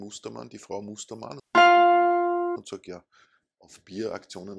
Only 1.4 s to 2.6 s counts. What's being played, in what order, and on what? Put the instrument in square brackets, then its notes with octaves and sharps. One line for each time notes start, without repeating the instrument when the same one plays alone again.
[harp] F4 F5